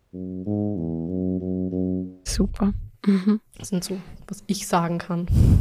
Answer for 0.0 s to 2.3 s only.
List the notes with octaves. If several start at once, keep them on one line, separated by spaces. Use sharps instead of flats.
F#2
G#2
E2
F#2
F#2
F#2